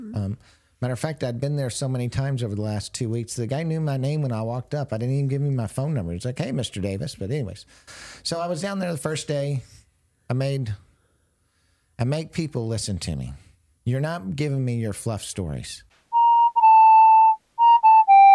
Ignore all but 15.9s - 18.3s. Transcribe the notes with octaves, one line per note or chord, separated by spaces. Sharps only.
A#5
A#5
A5
A#5
A5
G5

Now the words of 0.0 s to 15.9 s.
Um, Matter of fact, I'd been there so many times over the last two weeks. The guy knew my name when I walked up. I didn't even give him my phone number. He's like, "Hey, Mr. Davis." But anyways, so I was down there the first day. I made, I make people listen to me. You're not giving me your fluff stories.